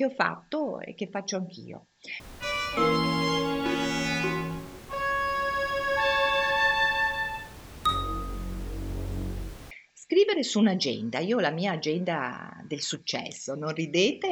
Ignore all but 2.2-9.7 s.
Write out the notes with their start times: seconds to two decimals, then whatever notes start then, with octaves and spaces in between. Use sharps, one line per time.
2.42 B4 D5
2.77 E3 A#3 C#4 C6 E6
3.65 B3 F4
4.24 F#4
4.90 C#5 G#6
5.96 A5
7.85 F#1 D#6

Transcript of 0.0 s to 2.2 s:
che ho fatto e che faccio anch'io.